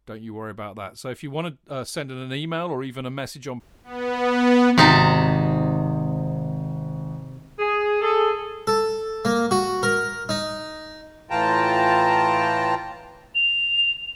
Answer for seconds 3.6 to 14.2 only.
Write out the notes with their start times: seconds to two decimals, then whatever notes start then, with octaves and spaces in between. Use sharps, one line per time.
3.84 B3
4.78 G#1 C3 D#4 A5
7.59 G#4
8.01 G#4 A4
8.67 A4
9.25 A#3
9.51 F#4
9.83 A#4
10.29 D#4
11.30 A2 E3 F4 G5 A5 A#5
13.35 F7